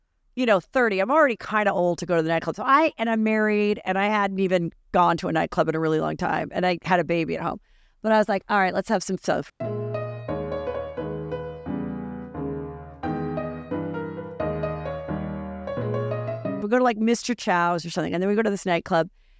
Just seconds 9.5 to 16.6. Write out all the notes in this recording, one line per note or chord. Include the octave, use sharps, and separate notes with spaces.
A#2 G#3 E5
D#5
D#2 D#3 G#3 C#5
C#5
B4
C#5
D#2 D#3 G#3 B4
B4
E2 C#3 G3
D#2 C#3 G#3
E2 D#3 G#3 G5
D#5
G2 E3 G3 B4
A#4
B4
D#2 D#3 G#3 D#5
D#5
C#5
D#2 D#3 G3
C#5
A#2 G#3 B4
C#5
D#5
E5
C#3 G3 D#5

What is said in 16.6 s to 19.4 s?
We go to like Mr. Chow's or something, and then we go to this nightclub,